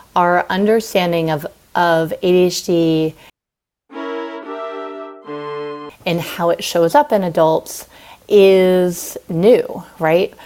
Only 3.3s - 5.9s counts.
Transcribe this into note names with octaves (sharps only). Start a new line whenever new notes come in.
C#4 E4 A#4
D4 G4 A#4 E5
D3 C6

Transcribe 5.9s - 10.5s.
and how it shows up in adults is new, right?